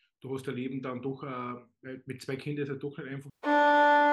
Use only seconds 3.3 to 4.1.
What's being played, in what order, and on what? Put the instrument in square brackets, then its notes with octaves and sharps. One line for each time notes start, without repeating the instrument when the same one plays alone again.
[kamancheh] D4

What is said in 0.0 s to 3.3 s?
du hast dein Leben dann doch, äh, mit zwei Kindern ist ja doch nicht einfach,